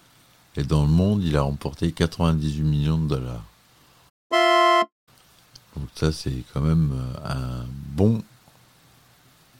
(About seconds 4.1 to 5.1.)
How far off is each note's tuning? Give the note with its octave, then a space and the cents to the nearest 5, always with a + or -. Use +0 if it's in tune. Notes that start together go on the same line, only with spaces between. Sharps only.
F4 +0 E5 +0 C6 +0